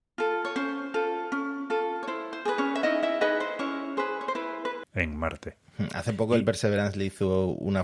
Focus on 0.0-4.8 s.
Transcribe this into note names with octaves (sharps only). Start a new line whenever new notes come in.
F4 A4
C#5
C#4 C5
F4 A4
C#4
F4 A4
C#5
E4 C5
C5
G#4 B4 D5
C#4 C#5
E5
D#4 E4 D#5
E4 E5
D#4 G#4 B4 D#5
C5
C#4 E4 C#5
G#4 B4 C5
C#5
C5
E4 B4
B4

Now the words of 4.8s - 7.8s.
en Marte. Hace poco el Perseverance le hizo una